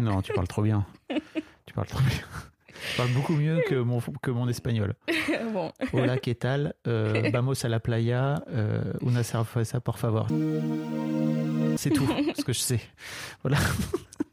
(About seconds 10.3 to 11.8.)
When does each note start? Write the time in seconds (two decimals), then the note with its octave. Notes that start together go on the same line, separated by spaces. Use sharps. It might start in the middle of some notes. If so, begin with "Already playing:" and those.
Already playing: D#3 A#3 D#4 A#4
10.88 C5
11.43 D#5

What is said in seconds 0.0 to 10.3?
Non, tu parles trop bien. tu parles trop bien. Tu parles beaucoup mieux que mon, que mon espagnol. bon. Hola, ¿qué tal? Euh, vamos a la playa. Euh, una cerveza, por favor.